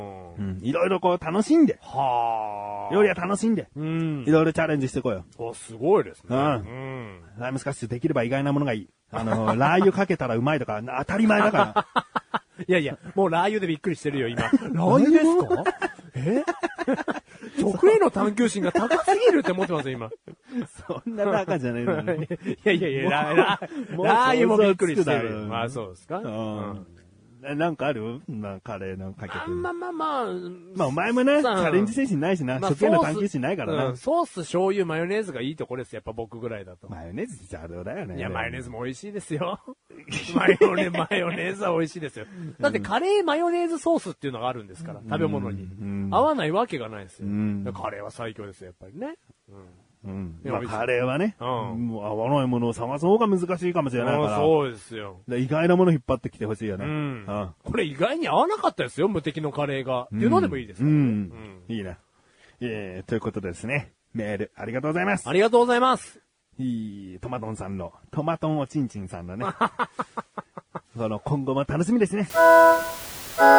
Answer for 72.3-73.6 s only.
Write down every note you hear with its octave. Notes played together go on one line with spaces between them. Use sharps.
E4 B4 E5
C#4 G#4 B4 E5